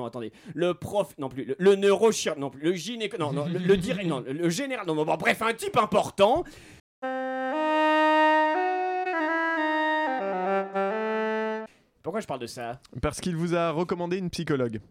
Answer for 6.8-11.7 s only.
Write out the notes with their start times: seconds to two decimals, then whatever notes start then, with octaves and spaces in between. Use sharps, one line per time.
7.03 C4
7.53 D#4
8.55 F#4
9.06 F#4
9.13 E4
9.20 D#4
9.28 E4
9.57 D#4
10.07 C4
10.19 G3
10.33 F#3
10.46 G3
10.75 G3
10.91 A3